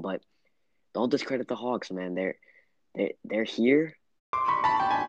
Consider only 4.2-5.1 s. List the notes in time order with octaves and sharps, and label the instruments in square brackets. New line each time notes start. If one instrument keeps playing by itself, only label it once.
[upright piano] C6 D6
B5 C#6
A5 B5
G5
G#5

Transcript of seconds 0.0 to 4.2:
But don't discredit the Hawks, man. They're, they're, they're here